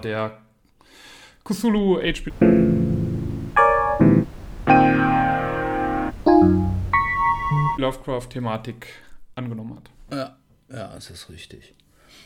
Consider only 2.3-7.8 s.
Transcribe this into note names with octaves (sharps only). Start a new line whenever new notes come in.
F2 A2 C#3 E3 F3
A#4 C#5 D5 G#5
A#1 D#2 G#2 C3 E3
A#2 D#3 C4 G5 D#7
D#4 F4 G#5
F#2
B1
F1 A#5 C#6 B6
D3